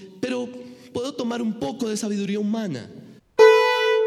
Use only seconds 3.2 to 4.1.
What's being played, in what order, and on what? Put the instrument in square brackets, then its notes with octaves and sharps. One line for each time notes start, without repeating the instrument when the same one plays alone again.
[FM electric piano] A4 [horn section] B4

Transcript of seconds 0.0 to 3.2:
pero puedo tomar un poco de sabiduría humana,